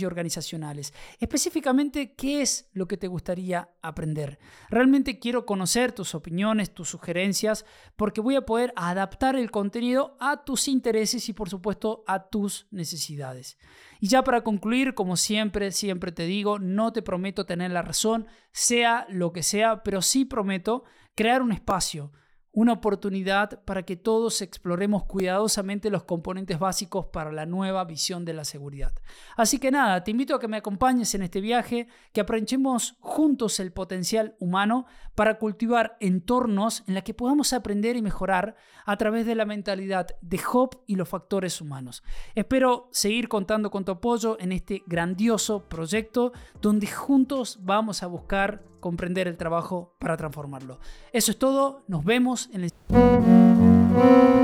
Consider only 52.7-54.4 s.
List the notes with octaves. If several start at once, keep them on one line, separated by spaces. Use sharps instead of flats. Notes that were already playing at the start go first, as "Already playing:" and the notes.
F#1 B3
F#3 A#3
F#2 A#3
B3 C4